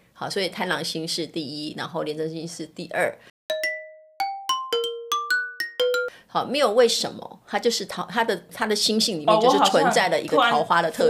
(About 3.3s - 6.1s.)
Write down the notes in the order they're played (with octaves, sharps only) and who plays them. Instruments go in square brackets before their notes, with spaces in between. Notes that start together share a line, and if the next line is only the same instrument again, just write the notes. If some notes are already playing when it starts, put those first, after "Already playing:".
[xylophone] D#5
B6
G5
C6
A#4
G7
D6
F#6
A#6
B4
F6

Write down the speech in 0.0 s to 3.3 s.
好，所以贪狼星是第一，然后廉贞星是第二，